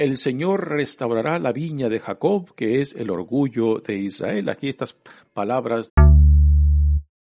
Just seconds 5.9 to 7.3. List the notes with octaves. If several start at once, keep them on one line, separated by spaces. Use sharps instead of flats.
D2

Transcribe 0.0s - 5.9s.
el Señor restaurará la viña de Jacob, que es el orgullo de Israel. Aquí estas palabras